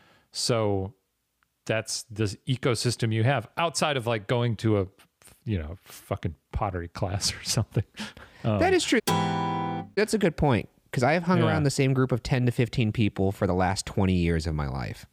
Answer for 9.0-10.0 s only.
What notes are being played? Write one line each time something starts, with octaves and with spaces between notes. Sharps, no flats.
G#2 E3 B3 G4